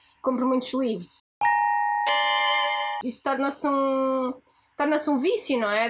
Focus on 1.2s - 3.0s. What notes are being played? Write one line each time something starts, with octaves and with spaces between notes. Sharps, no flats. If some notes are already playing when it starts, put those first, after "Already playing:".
G#5 A#5 A#6
D5 C6